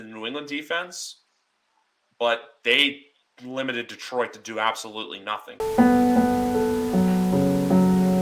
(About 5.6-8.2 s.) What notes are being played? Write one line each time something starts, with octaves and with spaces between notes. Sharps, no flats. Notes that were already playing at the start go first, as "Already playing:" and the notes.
Already playing: A4
B3
B3
A4
F#3
C#3
F#3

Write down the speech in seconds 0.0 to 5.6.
the New England defense, but they limited Detroit to do absolutely nothing.